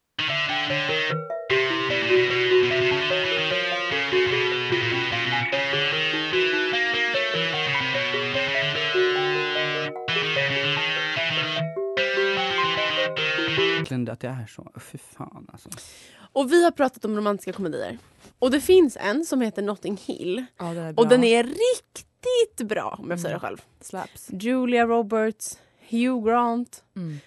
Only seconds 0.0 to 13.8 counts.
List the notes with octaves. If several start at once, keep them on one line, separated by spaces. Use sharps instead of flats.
D#3
D3 E5
D3 G5
D3 C#5
D#3 A#4
B4
E5
C3 G4
E4
B2 D5
A#2
F#4
B2
B2 B4
F#4
B2
C3 E5
C3
C#3 A5
D3
D#3 C#5
E3
A#4
D#3
F3 C#5
F5
C#3 A4
C#3 F#4
A#2
B2 G#4
B4
C3 F4
A#2
B2 C#4
A#2 F5
B2
G#5
C#3 C#5
D3 G#4
D#3 A#4
D#4
E3 F#4
D#4
A#3 F5
A#3 A#4
A3 C#5
E3 A#4
D#3 F#5
C#3
B5
C3
B2 C#5
G#4
C3 C#5
C#3
E5
D3
D3 A#4
F#4
G5
A#4
D#5
A#4
F#5
E3
G#4
D#3
C#3 C#5
C#3
G#4
D3
D#3 A5
B4
E3 E5
D#3
B4
D#3
E5
G4
G3 C5
G4
F#3 G5
F3
C6
E3
E3 D#5
D#3
C5
D#3 A#4
E4
D#3
E3 G4